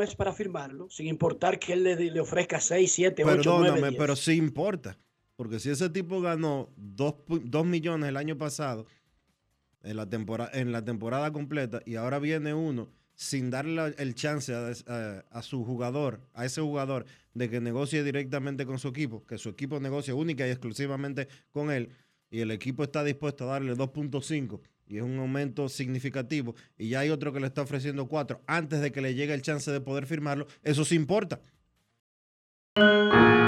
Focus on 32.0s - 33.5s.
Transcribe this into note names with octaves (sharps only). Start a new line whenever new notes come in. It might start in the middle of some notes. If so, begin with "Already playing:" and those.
G#3 F#6 F#7
A1 A#2 G#4 C#6 G#6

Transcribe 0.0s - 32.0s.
mes para firmarlo, sin importar que él le, le ofrezca 6, 7, 8, 9, Perdóname, 10. pero sí importa. Porque si ese tipo ganó 2 millones el año pasado, en la, temporada, en la temporada completa, y ahora viene uno sin darle el chance a, su jugador, a ese jugador, de que negocie directamente con su equipo, que su equipo negocie única y exclusivamente con él, y el equipo está dispuesto a darle 2.5 y es un aumento significativo y ya hay otro que le está ofreciendo 4 antes de que le llegue el chance de poder firmarlo, eso sí importa.